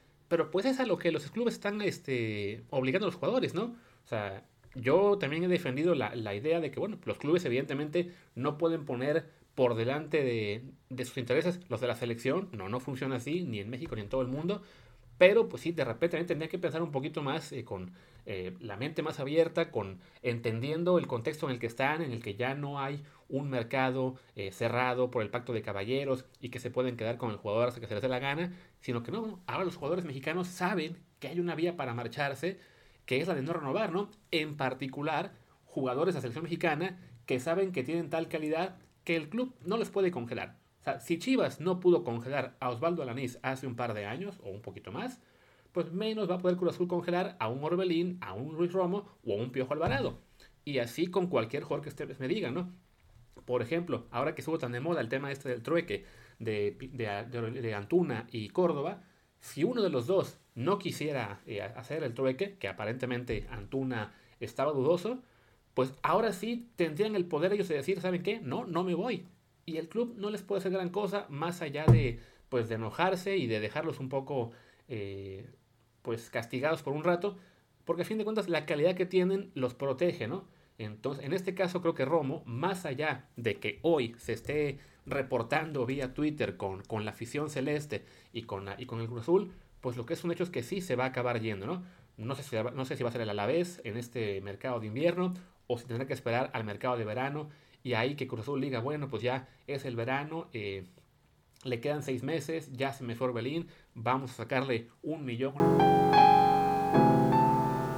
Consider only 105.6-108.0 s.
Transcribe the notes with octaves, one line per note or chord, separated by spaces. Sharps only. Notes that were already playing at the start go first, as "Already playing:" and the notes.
Already playing: F#2 C#3 E3 G#5
G5
G#5
G5
D2 C3 E3 G#5
A5